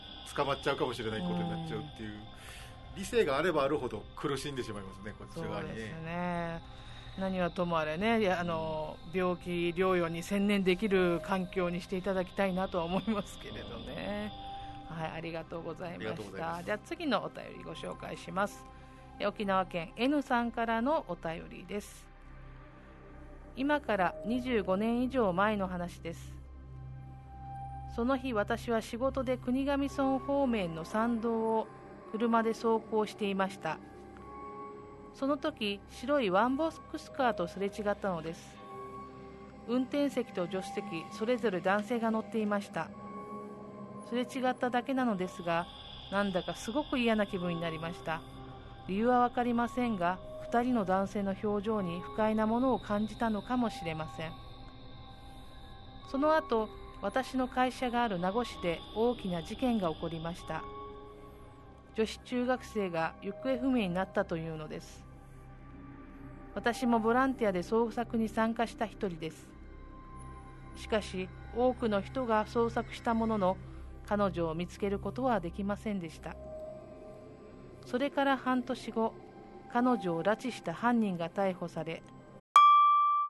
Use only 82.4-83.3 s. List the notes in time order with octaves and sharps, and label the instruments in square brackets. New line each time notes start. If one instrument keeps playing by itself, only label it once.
[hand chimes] D6